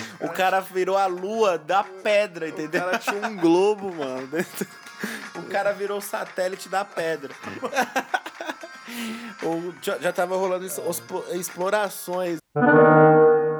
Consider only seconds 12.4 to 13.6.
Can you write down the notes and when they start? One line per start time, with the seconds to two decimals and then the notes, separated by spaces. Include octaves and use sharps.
12.56 D3
12.61 B3
12.66 D4
12.71 D#3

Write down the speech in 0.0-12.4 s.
O cara virou a lua da pedra, o entendeu? cara tinha um globo, mano, dentro. O cara virou o satélite da pedra. Ou já, já tava rolando es- os- explorações